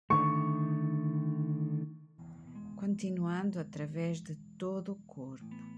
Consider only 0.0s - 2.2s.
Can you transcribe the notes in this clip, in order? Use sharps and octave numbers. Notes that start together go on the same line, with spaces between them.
D3 D#3 A3 C#6